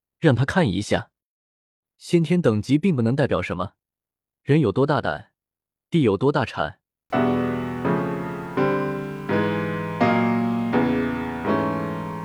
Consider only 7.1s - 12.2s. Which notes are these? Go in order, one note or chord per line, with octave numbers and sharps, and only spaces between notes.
E2 B2 G3 B3 D4 E5 F#5
F2 C#3 F3 A3 C#4
D3 G3 C4
G#2 E3 G#3
A#2 F#3 A#3 D#5 F5
E2 C#3 E3
G#2 E3 A3 C#4